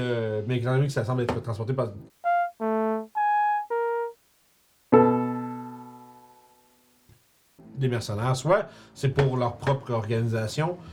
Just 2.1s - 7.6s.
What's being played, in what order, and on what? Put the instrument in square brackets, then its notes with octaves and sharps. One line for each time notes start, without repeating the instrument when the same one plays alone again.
[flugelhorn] F5
A3
G#5
A#4
[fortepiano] B2 A4